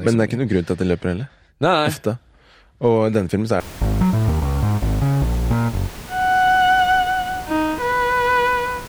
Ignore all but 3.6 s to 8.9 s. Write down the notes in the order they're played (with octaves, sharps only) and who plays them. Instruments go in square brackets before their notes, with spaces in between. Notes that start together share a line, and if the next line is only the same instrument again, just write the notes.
[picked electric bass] G#1
F#3
A2
D#2
C#2
G#2
G#1
C#3
A#1
A#2
F#1
[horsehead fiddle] F#5
D#4
B4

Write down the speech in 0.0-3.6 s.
Men Liksom. det er ikke noe grunn til at de løper heller. Nei. Ofte. Og i denne filmen så